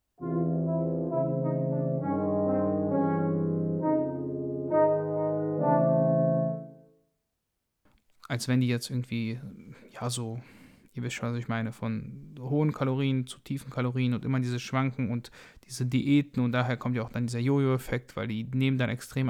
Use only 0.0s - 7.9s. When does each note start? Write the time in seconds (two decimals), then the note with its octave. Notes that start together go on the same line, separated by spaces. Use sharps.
0.20 E2 C3 F3 F4
0.65 E4
1.10 C#3 E3 A3 C4 E4
1.40 D#4
1.70 D4
2.00 G2 D#3 G#3 C#4
2.45 C4
2.90 G2 E3 G#3 C4 C#4
3.80 F2 C#3 F3 G#3 D#4
4.69 G#2 D#3 G#3 B3 D#4
5.15 D#4
5.59 C#3 E3 A3 C4 D4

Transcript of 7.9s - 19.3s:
als wenn die jetzt irgendwie, ja, so, ihr wisst schon, was ich meine, von hohen Kalorien zu tiefen Kalorien und immer diese Schwanken und diese Diäten und daher kommt ja auch dann dieser Jojo-Effekt, weil die nehmen dann extrem